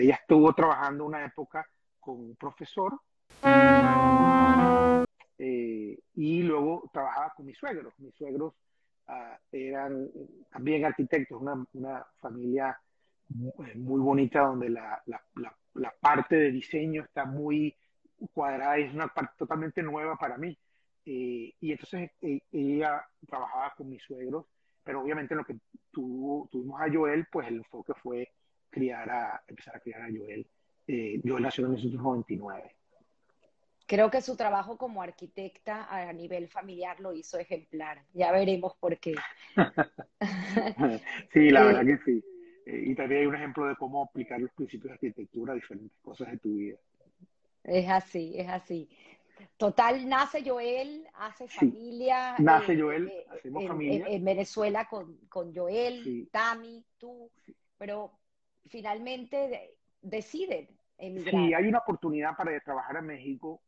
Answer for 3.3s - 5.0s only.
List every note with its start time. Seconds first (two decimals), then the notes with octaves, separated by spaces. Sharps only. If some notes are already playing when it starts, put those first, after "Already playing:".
3.45 C3 C#4
3.64 E2
3.82 C3 C4
4.01 E2
4.19 F3
4.39 E2
4.57 F3 B3
4.76 E2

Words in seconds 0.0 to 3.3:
Ella estuvo trabajando una época con un profesor